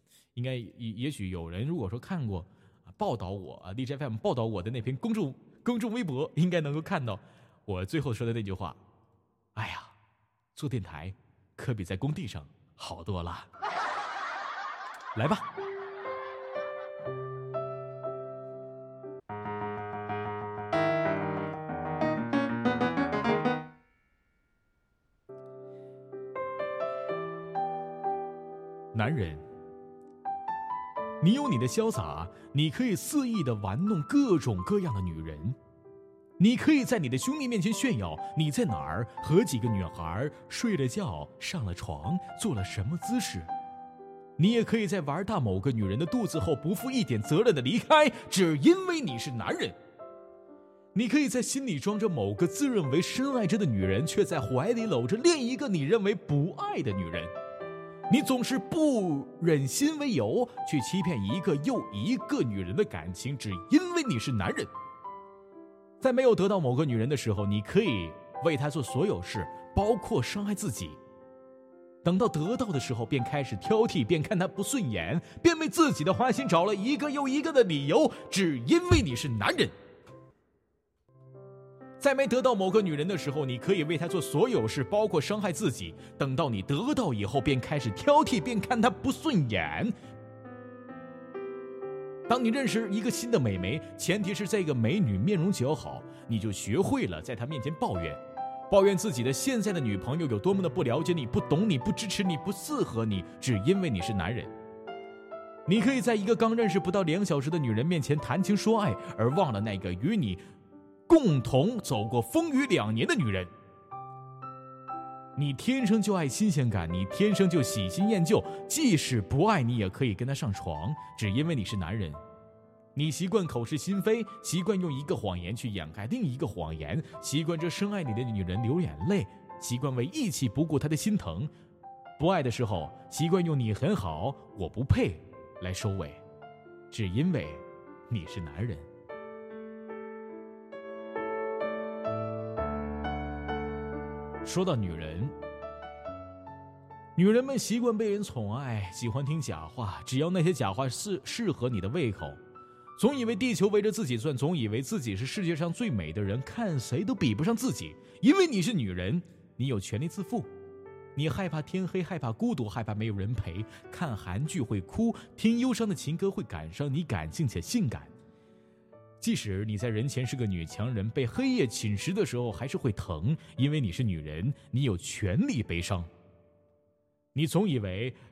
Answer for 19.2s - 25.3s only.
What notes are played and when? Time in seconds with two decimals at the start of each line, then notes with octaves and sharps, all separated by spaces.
19.29 G#2
19.45 G#2
19.61 G#2
19.77 G#2
19.93 G#2
20.09 G#2
20.25 G#2
20.41 G#2
20.57 G#2
20.73 D#3 E4
20.89 D#3
21.05 G2
21.21 D#3
21.37 D#3
21.54 D#3
21.69 E2
21.85 D#3
22.01 A#2 D#4
22.17 A#2
22.33 A#2 C#4
22.49 A#2
22.65 E2 B3
22.81 E3 B3
22.97 E2 C#4
23.12 C#3 G#3
23.24 A#3
23.29 D#3 G#3
23.45 B3